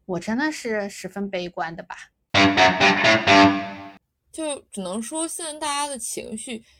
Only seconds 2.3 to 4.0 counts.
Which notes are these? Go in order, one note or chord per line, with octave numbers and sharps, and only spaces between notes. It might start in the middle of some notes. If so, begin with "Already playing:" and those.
G2
F#2
G2
A2
G2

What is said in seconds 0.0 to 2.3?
我真的是十分悲观的吧。